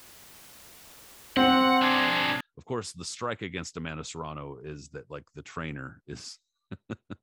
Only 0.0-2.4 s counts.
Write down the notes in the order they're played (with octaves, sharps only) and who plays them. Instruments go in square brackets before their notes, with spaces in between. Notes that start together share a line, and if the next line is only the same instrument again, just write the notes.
[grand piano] C4 [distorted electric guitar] F#5
[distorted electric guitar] D4 G#4